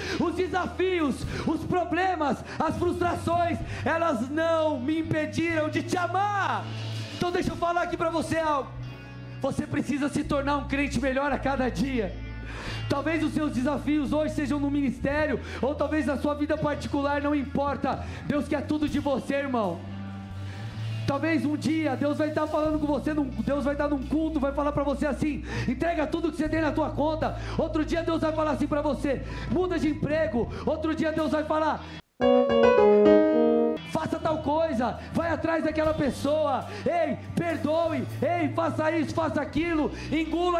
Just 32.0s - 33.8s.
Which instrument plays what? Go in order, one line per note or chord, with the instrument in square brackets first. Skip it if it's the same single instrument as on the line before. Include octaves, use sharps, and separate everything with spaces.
[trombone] B3 [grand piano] C#5
[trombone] A#3 [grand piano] C#5
[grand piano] B4
[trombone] G#3 [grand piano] G#4
[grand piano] D#4
[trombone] A#3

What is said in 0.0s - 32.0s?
Os desafios, os problemas, as frustrações, elas não me impediram de te amar. Então deixa eu falar aqui para você algo. Você precisa se tornar um crente melhor a cada dia. Talvez os seus desafios hoje sejam no ministério, ou talvez na sua vida particular, não importa. Deus quer tudo de você, irmão. Talvez um dia Deus vai estar falando com você, Deus vai estar num culto, vai falar para você assim: entrega tudo que você tem na tua conta. Outro dia Deus vai falar assim para você: muda de emprego. Outro dia Deus vai falar: